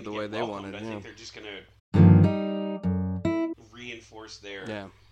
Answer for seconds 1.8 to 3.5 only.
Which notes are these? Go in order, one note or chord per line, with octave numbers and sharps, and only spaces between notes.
G2 D3 D#3 F3 A#3
G3 D#4
F#2
E4